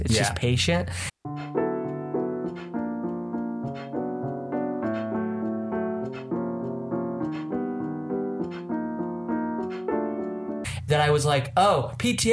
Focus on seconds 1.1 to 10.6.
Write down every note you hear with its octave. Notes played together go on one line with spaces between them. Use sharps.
D3
F#3 B3 E4 A4
D3
F#3 B3 E4 A4
F3
A#3 D4
F3
A#3 D4
C#3
F#3 B3 D4
C#3
F#3 B3 D4
A2
F#3 A3
A2
F#3 A3
C3
F3 A#3 C#4
C3
F3 A#3 C#4
D#3
G3 B3
D#3
G3 B3
F3
A#3 D#4
F3
A#3 D#4
F#3
A3 D4 F4 A4
F#3
A3 D4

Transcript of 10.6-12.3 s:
that I was like, oh, P.T.